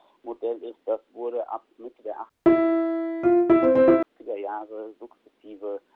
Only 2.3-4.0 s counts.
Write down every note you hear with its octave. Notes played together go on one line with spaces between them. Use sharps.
E4
F4
E4
C4
C4
E4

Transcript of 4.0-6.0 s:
80er Jahre sukzessive